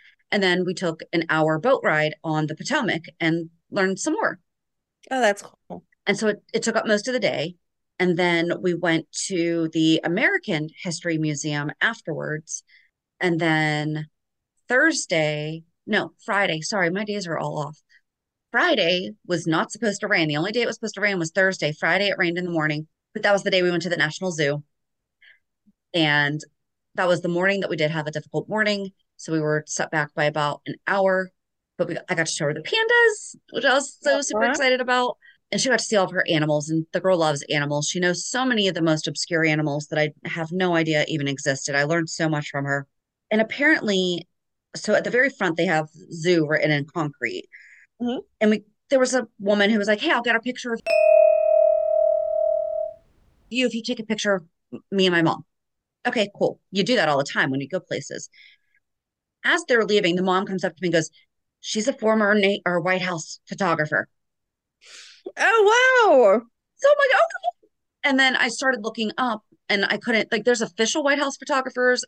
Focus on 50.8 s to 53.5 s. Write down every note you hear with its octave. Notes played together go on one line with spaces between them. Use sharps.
D#5 E5